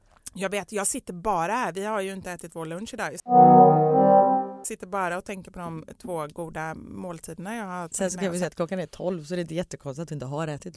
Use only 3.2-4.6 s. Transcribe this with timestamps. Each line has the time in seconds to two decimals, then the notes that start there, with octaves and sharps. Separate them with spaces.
3.28 D#3 F#3 B3
3.58 D#3
3.89 G3 C4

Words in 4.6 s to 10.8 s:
sitter bara och tänker på de två goda måltiderna jag har Sen så kan vi säga att klockan är 12 så det är inte jättekonstigt att du inte har ätit